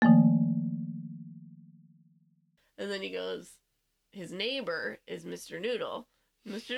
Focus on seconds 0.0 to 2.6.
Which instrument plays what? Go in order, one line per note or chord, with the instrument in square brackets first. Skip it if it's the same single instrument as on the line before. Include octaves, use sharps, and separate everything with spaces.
[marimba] D#3 F3 A3 A#3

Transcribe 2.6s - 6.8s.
and then he goes. His neighbor is Mr. Noodle. Mr.